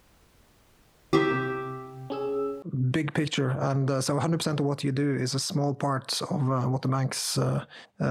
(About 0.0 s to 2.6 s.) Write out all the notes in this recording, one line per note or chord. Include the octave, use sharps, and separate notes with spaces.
G4 E5 A#5 C6 D#6
C3
C#4 G#4 E6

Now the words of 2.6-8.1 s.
big picture. And uh, so 100% of what you do is a small part of uh, what the banks uh,